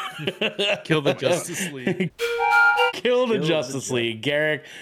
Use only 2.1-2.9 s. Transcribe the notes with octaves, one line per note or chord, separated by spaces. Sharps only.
A#4
G5 G#5 A#5
F6
B4 G5 A#5 F6